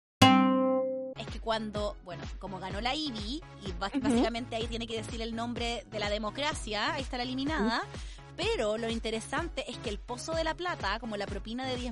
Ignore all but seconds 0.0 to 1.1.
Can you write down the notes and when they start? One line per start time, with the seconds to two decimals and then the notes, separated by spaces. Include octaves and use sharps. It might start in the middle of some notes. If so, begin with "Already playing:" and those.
0.22 C4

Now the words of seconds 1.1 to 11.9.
Es que cuando, bueno, como ganó la IBI, y básicamente ahí tiene que decir el nombre de la democracia, ahí está la eliminada. Pero lo interesante es que el pozo de la plata, como la propina de 10